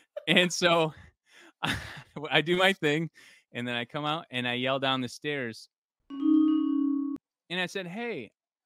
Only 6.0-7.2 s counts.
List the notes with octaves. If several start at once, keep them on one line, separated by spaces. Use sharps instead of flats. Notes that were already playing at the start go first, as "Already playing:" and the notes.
C#4
D#4
D#4
C#4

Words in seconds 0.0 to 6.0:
And so I, I do my thing and then I come out and I yell down the stairs